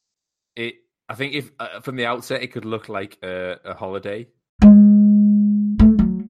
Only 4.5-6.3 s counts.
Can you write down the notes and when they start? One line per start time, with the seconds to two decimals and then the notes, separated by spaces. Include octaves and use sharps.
4.62 G#3
5.79 A3
5.99 F#3